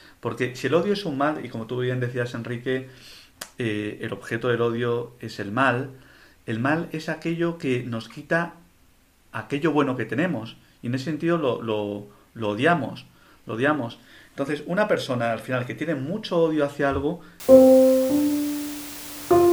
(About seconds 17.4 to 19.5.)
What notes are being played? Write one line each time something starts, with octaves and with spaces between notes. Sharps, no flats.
C4
D4
F4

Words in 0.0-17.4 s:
Porque si el odio es un mal, y como tú bien decías, Enrique, eh, el objeto del odio es el mal, el mal es aquello que nos quita aquello bueno que tenemos. Y en ese sentido lo, lo, odiamos, lo odiamos. Entonces, una persona al final que tiene mucho odio hacia algo